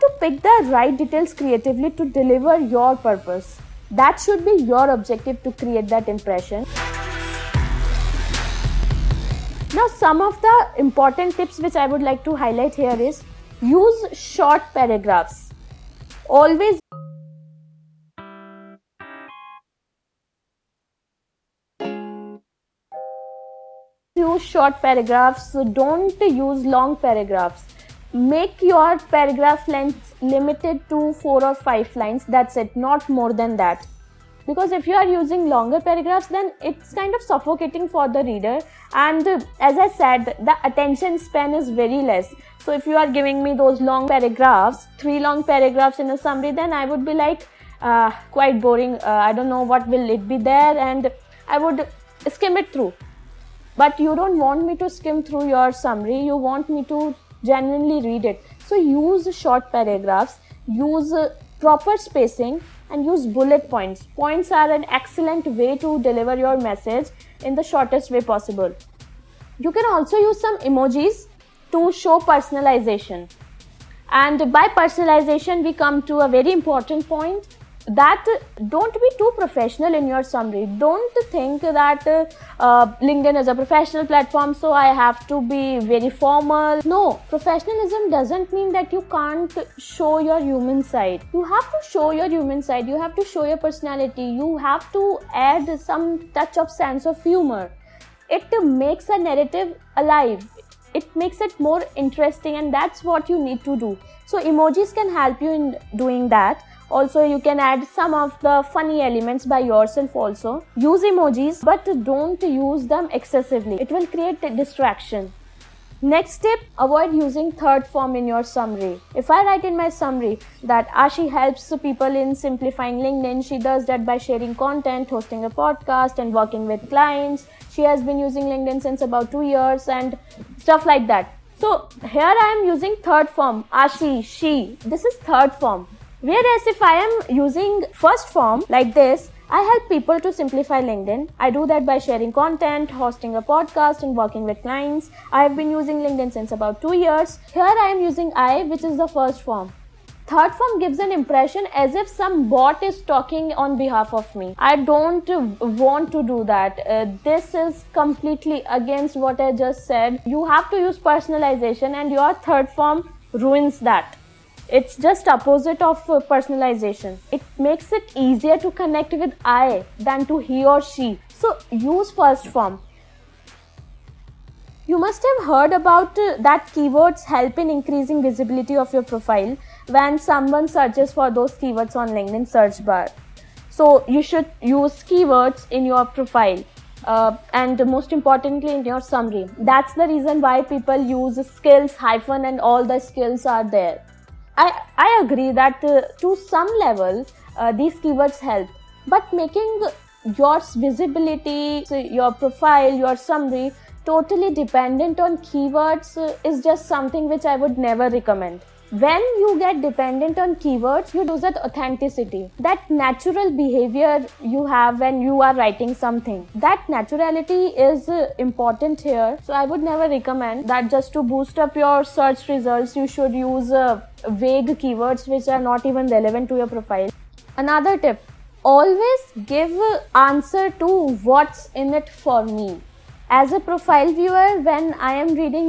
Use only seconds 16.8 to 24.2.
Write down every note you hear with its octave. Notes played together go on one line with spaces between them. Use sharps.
D#3
G3 E4
C#4 D#4 E4 G4
G#5 C6 C#6
G#3 C#4 F4 G#4
C5 D#5 G5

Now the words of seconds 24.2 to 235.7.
use short paragraphs, so don't use long paragraphs. Make your paragraph length limited to four or five lines. That's it, not more than that because if you are using longer paragraphs then it's kind of suffocating for the reader. And as i said the attention span is very less. So if you are giving me those long paragraphs three long paragraphs in a summary then i would be like uh, quite boring. Uh, i don't know what will it be there and i would skim it through. But you don't want me to skim through your summary. You want me to genuinely read it. So use short paragraphs. Use uh, proper spacing and use bullet points. Points are an excellent way to deliver your message in the shortest way possible. You can also use some emojis to show personalization. And by personalization, we come to a very important point that don't be too professional in your summary. Don't think that uh, linkedin is a professional platform so i have to be very formal. No professionalism doesn't mean that you can't show your human side. You have to show your human side. You have to show your personality. You have to add some touch of sense of humor. It makes a narrative alive. It makes it more interesting and that's what you need to do. So emojis can help you in doing that also you can add some of the funny elements by yourself also use emojis but don't use them excessively it will create distraction Next tip, avoid using third form in your summary. If I write in my summary that Ashi helps people in simplifying LinkedIn, she does that by sharing content, hosting a podcast, and working with clients. She has been using LinkedIn since about two years and stuff like that. So here I am using third form, Ashi, she. This is third form. Whereas if I am using first form like this, I help people to simplify LinkedIn. I do that by sharing content, hosting a podcast, and working with clients. I have been using LinkedIn since about two years. Here I am using I, which is the first form. Third form gives an impression as if some bot is talking on behalf of me. I don't want to do that. Uh, this is completely against what I just said. You have to use personalization, and your third form ruins that it's just opposite of uh, personalization it makes it easier to connect with i than to he or she so use first form you must have heard about uh, that keywords help in increasing visibility of your profile when someone searches for those keywords on LinkedIn search bar. So you should use keywords in your profile. Uh, and most importantly in your summary that's the reason why people use skills hyphen and all the skills are there i i agree that uh, to some level uh, these keywords help but making your visibility your profile your summary totally dependent on keywords uh, is just something which I would never recommend. When you get dependent on keywords, you lose that authenticity, that natural behavior you have when you are writing something. That naturality is uh, important here. So I would never recommend that just to boost up your search results, you should use uh, vague keywords which are not even relevant to your profile. Another tip always give answer to what's in it for me as a profile viewer when i am reading